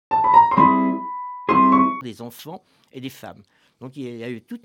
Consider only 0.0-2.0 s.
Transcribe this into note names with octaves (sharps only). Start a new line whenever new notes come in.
A5
B5
A#5
C6
G3 C4 E4 G#4 B5
G3 C4 E4 G#4 C6
C#6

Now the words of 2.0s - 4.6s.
des enfants et des femmes. Donc il y a eu tout